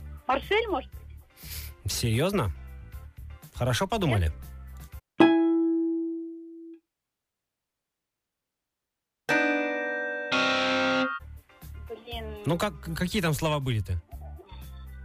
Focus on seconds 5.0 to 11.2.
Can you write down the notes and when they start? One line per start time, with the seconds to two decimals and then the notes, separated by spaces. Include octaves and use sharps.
5.20 E4 G#5
9.29 B3 D4 D#4 G6 A#6 E7
10.32 C4 D#5 C#6 D#6 F6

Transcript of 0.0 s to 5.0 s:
Марсель, может быть? Серьезно? Хорошо подумали?